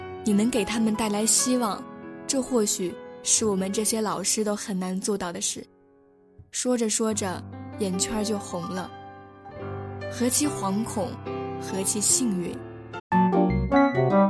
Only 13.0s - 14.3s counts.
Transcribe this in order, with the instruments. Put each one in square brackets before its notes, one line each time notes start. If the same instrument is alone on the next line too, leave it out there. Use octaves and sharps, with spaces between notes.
[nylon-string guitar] A#2 F#3 [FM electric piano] A5
[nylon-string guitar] F#3 A#3 [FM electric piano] D4 F4 G4
[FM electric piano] C2 C7
[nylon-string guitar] B3 [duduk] C#4 [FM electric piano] C#5 F#5 B6
[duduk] C3 [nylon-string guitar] F#4
[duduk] G3 [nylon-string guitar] D#4